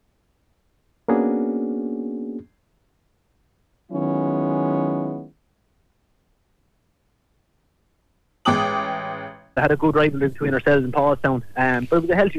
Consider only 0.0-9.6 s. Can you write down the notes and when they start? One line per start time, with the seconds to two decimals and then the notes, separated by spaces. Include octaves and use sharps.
1.08 A#3 B3 C#4 D4 F#4 G#4
3.91 D#3 F#3 G#3 B3 C#4 E4
8.45 A1 G#3 G5 D6 D#6 F#7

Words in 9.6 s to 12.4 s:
have had a good rivalry between ourselves and Paulstown, um, but it was a healthy